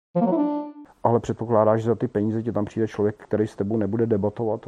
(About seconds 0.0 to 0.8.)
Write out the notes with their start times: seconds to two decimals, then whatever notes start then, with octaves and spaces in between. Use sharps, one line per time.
0.16 F3
0.21 A#3
0.26 F#3
0.32 E4
0.37 D4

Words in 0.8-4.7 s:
ale předpokládáš, že za ty peníze ti tam přijde člověk, který s tebou nebude debatovat,